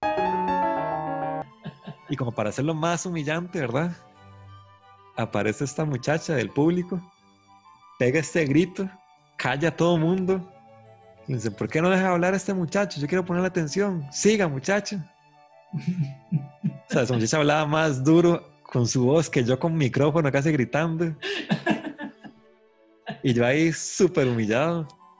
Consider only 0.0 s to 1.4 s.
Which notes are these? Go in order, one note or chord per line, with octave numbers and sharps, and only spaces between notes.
D#4 G#5
F#3 G#5
A5
F#3
C#4 A5
E4
D#3
D#3
C#4
D#3